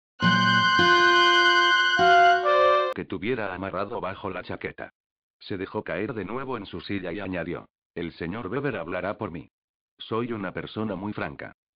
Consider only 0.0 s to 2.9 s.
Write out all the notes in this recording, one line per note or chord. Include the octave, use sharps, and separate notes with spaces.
A#2 F#3 C6 F#6 G6
F4
F#4 F5
C5 D5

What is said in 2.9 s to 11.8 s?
que tuviera amarrado bajo la chaqueta. Se dejó caer de nuevo en su silla y añadió. El señor Weber hablará por mí. Soy una persona muy franca.